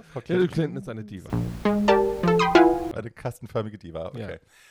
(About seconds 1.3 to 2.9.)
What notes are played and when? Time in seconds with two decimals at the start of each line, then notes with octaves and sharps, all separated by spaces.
1.33 A#1
1.65 G#3
1.88 G4 A#4 D5 A5
2.23 F3 A4
2.39 G5 B5 C6 D#6
2.55 E4 F4 B4 F5 F#5 G#5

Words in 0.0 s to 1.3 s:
Frau Hillary Clinton ist eine Diva.